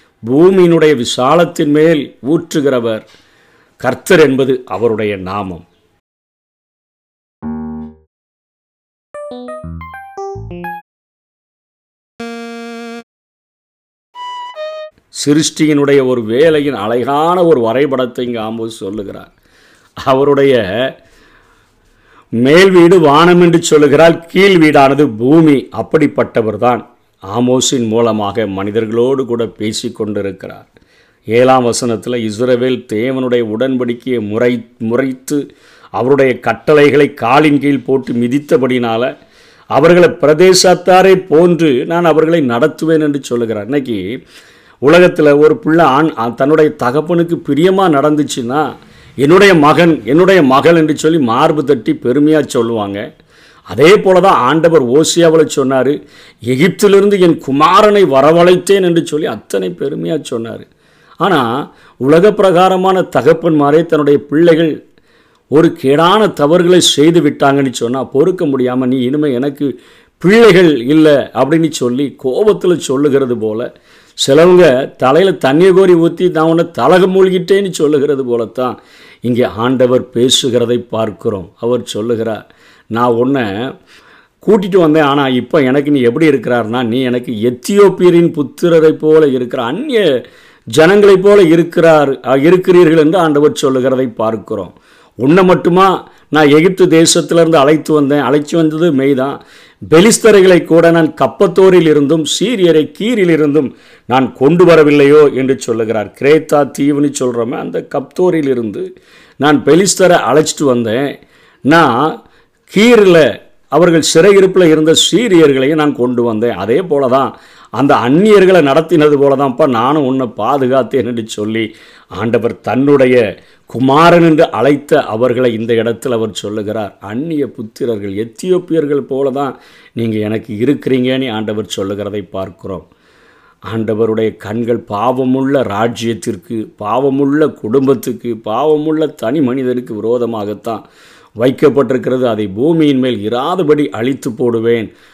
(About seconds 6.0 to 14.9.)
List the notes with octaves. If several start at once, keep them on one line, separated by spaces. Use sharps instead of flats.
D#2
D5
B3
D#5
E2
C6
G5
G4
A1
F3
G#5
A#3
B5
D#5